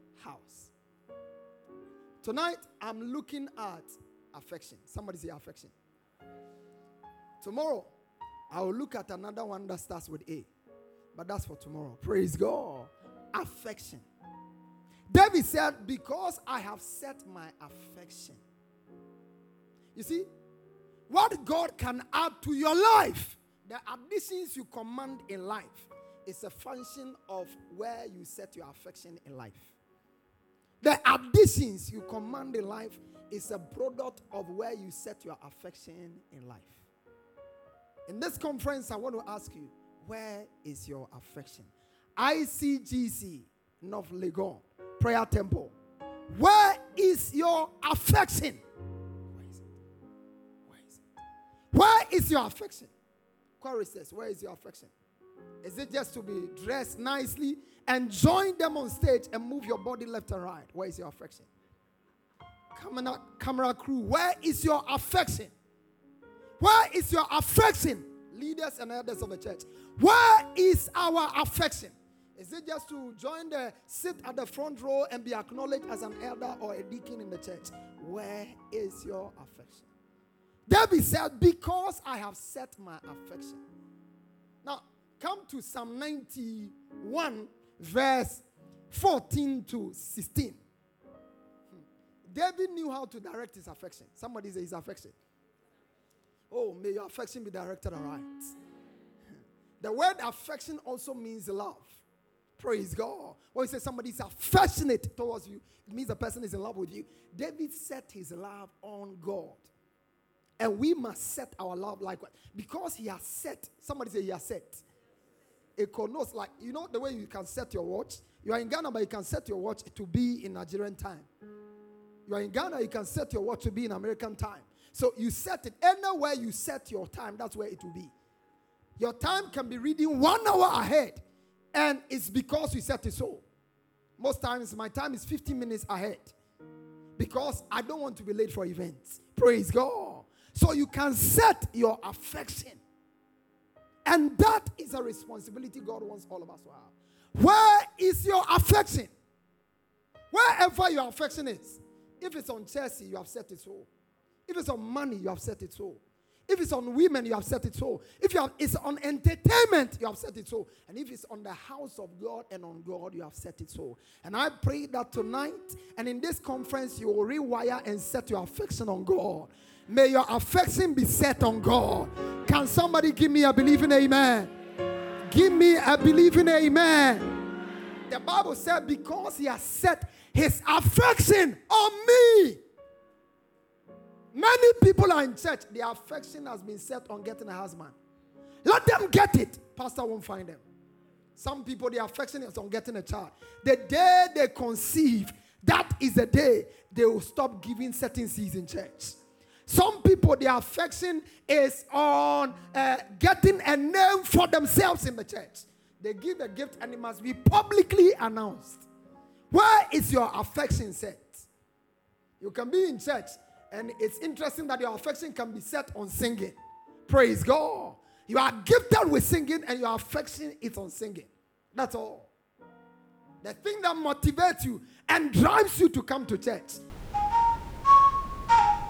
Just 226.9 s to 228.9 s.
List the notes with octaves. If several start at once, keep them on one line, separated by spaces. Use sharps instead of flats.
G#5
A#5
C#6
A#5
G#5